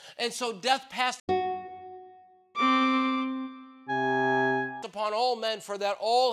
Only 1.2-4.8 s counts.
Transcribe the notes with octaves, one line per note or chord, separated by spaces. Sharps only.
F#4
C4 D6
C3 G#5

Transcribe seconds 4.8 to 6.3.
upon all men, for that all